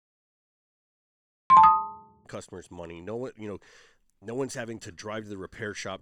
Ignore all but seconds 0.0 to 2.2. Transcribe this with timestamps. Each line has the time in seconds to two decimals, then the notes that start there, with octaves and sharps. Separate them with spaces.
1.50 C6
1.57 A5
1.64 D#6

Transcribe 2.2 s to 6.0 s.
customer's money. No one, you know, no one's having to drive to the repair shop,